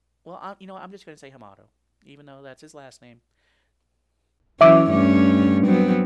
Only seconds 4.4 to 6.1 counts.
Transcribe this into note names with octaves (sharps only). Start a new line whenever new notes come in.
E3 F#3 C#4 E5 D6
G2 A3 C#4
F#3 B3 C4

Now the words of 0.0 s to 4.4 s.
Well, I, you know, I'm just going to say Hamato, even though that's his last name.